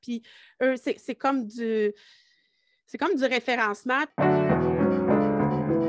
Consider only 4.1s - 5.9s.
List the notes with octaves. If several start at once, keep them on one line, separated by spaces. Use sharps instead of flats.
F#2 D3 A3 D4 F#4
E1 E2 B2
G#2 F#3 C#4
C#2 C#3 G#3 D4 A4
E1 D2 D3
A2 E3 B3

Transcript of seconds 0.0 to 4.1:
puis eux, c'est comme du. C'est comme du référencement.